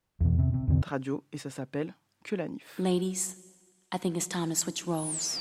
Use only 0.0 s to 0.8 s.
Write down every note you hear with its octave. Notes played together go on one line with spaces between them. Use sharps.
E2 B2
C3
C3
E2 D3 C4